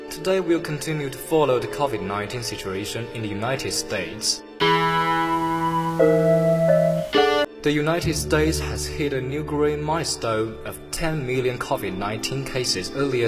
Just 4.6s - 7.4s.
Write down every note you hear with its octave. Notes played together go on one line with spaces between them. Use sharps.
E3 G#4 B5 G7
D#4 A#4 C5 E5
C#5 D#5
D4 G#4 A4 D5 F#5